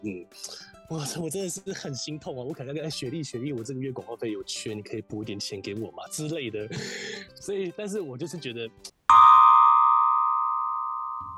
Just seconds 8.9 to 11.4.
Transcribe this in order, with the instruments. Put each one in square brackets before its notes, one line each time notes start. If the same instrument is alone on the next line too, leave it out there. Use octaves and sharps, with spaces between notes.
[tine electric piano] A#5 C6 D6 D#6